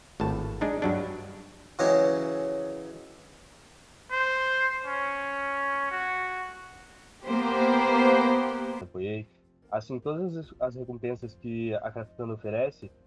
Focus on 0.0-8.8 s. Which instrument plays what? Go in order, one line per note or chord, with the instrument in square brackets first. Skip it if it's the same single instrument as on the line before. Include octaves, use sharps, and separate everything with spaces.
[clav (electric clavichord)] G#1 A2 A5
G#3 D4 D#4
G2 F#3 D4
[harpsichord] C#3 E3 F#3 G#3 C#4 G4
[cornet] C5
C#4
F#4
[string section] A#3 B3 G4 C5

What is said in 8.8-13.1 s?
apoiei. Assim, todas as, as recompensas que a Craftando oferece,